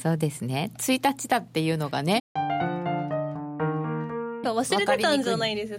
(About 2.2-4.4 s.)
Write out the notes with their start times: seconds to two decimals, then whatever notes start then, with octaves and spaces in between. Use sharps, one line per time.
2.35 D3 G5
2.50 F5
2.60 F3 F#5
2.86 D3 F5
3.10 D3 D#5
3.35 D3
3.60 D#3 A#4
3.84 A#3
4.09 A#3